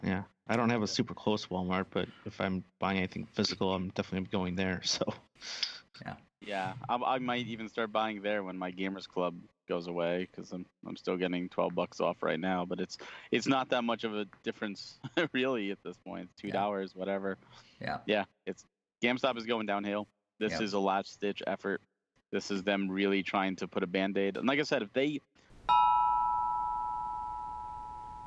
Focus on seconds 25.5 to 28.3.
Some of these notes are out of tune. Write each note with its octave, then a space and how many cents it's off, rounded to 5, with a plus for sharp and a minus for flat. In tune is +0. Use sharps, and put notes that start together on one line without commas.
G#5 +45 B5 -30 E6 +0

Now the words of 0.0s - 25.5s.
Yeah, I don't have a super close Walmart, but if I'm buying anything physical, I'm definitely going there. So Yeah, Yeah. I, I might even start buying there when my gamers club goes away because I'm I'm still getting twelve bucks off right now. But it's it's not that much of a difference really at this point. Two dollars, whatever. yeah, Yeah, it's GameStop is going downhill. This Yep. is a last ditch effort. This is them really trying to put a band aid. And like I said, if they,